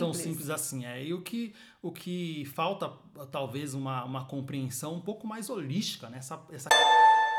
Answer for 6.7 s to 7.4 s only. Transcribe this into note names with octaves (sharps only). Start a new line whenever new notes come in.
A5